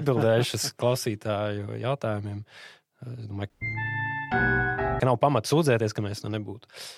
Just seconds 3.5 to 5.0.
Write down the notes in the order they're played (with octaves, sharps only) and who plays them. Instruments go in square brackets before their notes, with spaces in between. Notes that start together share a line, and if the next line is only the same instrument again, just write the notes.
[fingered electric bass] A2 C#3 [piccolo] C7
[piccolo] A5
[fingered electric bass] A#1 B2 A#3 [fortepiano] G#2 G3 [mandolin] F#5 [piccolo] G#6
[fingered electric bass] A1 D2 B2 [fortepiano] G4 E5 G#5 [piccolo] A#6